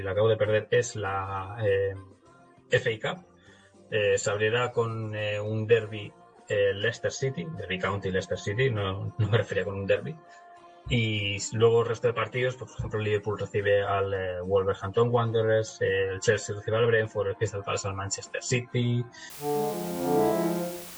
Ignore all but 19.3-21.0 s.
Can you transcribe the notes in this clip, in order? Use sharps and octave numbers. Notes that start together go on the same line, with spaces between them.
D3
G#3
F3
F2
D3
G#3 E4
F3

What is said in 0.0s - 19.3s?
lo acabo de perder, es la eh, FA Cup. Eh, se abrirá con un derby Leicester City, Derby County Leicester City, no, no me refería con un derby, y luego el resto de partidos, pues, por ejemplo, Liverpool recibe al eh, Wolverhampton Wanderers, el Chelsea recibe al Brentford, el Crystal Palace al Manchester City,